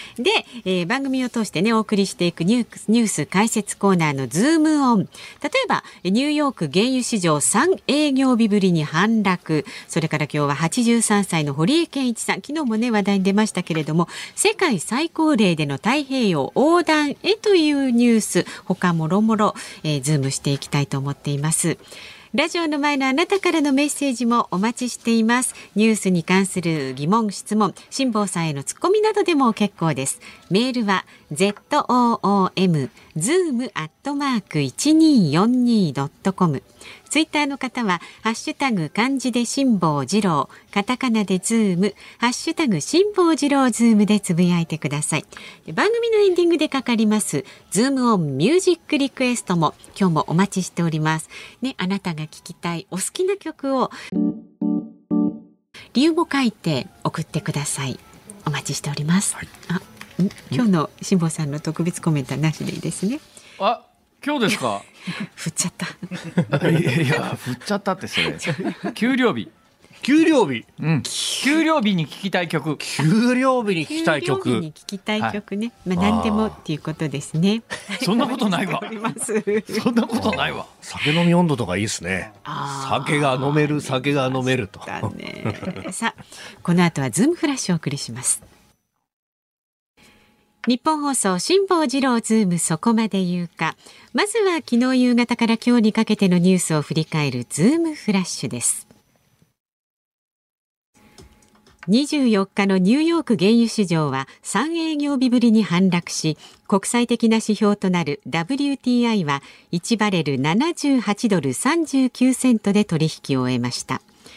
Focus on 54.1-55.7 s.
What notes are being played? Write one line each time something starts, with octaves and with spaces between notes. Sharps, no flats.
F#3 A3 D4
F#3 A3 D4
F#3 A3 D4